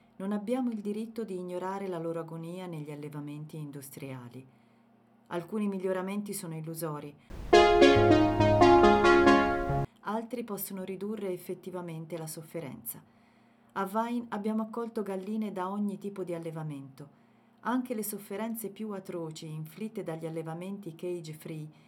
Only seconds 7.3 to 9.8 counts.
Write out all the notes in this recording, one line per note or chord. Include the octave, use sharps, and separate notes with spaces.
G#3 F4 G#4
C#4 F4
G#2
D#4
G#2 D#4
C#4 F4
G#3 F4 G#4
C#4 F4
G#3 C#4 F4
C#3